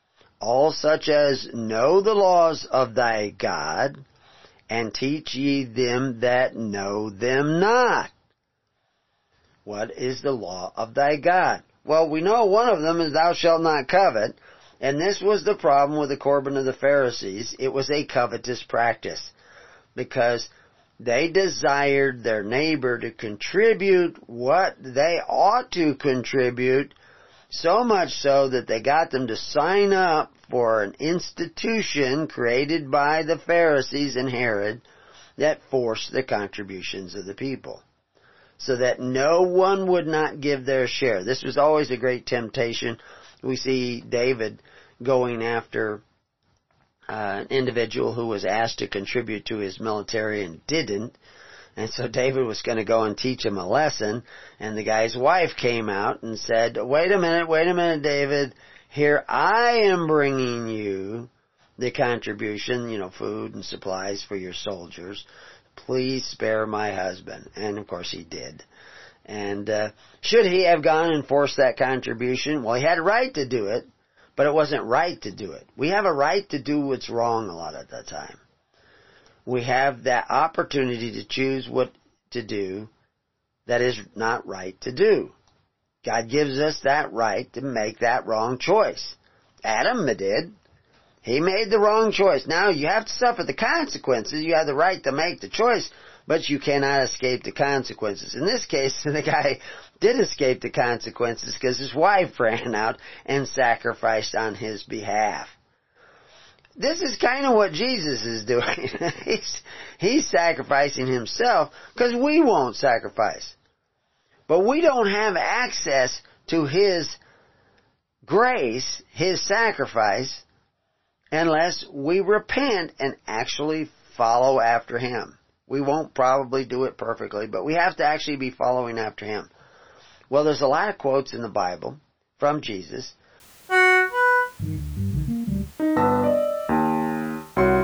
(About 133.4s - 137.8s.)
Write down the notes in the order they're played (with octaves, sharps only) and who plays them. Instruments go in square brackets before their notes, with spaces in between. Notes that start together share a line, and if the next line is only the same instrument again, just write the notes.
[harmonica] F#4
B4
[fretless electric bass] G1 D#3
D2
G2
B1 D3 D#3
A#3
D#1 D2 G3 G#3
[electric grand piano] D#4
G1 B3 B4 A5 E6 A#6
D5 D#5
D#2
C2 F#4 C#5 C6 C#7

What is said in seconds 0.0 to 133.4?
all such as know the laws of thy God, and teach ye them that know them not. What is the law of thy God? Well, we know one of them is thou shalt not covet, and this was the problem with the Korban of the Pharisees. It was a covetous practice because they desired their neighbor to contribute what they ought to contribute, so much so that they got them to sign up for an institution created by the Pharisees and Herod that forced the contributions of the people. So that no one would not give their share. This was always a great temptation. We see David going after uh, an individual who was asked to contribute to his military and didn't. And so David was going to go and teach him a lesson, and the guy's wife came out and said, wait a minute, wait a minute, David, here I am bringing you the contribution, you know, food and supplies for your soldiers. Please spare my husband. And of course he did. And uh, should he have gone and forced that contribution? Well, he had a right to do it, but it wasn't right to do it. We have a right to do what's wrong a lot of the time. We have that opportunity to choose what to do that is not right to do. God gives us that right to make that wrong choice. Adam did. He made the wrong choice. Now you have to suffer the consequences. You have the right to make the choice, but you cannot escape the consequences. In this case, the guy did escape the consequences because his wife ran out and sacrificed on his behalf. This is kind of what Jesus is doing. he's, he's sacrificing himself because we won't sacrifice. But we don't have access to His grace, His sacrifice, unless we repent and actually follow after Him. We won't probably do it perfectly, but we have to actually be following after Him. Well, there's a lot of quotes in the Bible from Jesus